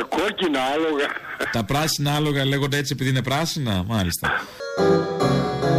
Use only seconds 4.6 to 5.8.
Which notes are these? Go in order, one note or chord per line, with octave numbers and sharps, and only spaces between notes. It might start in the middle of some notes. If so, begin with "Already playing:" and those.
Already playing: A#4 C#5
F#2 E3 G3
C#2 B2 F#3 D4 F#4
C#3 E3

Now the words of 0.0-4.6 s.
Κόκκινα άλογα. Τα πράσινα άλογα λέγονται έτσι επειδή είναι πράσινα, μάλιστα.